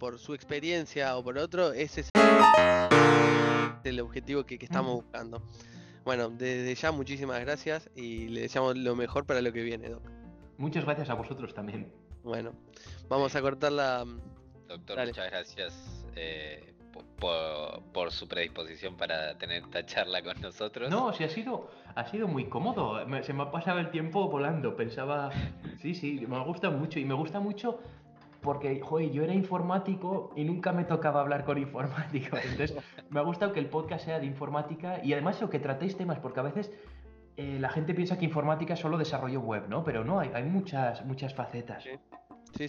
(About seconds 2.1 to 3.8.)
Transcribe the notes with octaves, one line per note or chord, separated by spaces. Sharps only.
G#3 A3 C#4 G#4 E5
A5 A#5 D#6
F2 D#5
A#2 D3 A#3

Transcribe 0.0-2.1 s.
por su experiencia o por otro, ese es